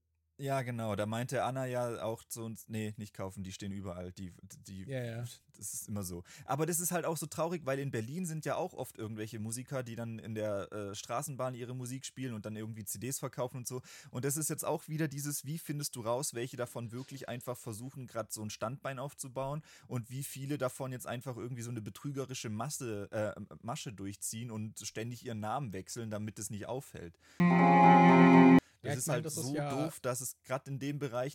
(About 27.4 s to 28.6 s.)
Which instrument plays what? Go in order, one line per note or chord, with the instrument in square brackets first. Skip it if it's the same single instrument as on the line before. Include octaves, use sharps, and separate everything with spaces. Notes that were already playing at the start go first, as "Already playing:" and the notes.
Already playing: [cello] F3
[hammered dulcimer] C3
C#3
C3
C3
C3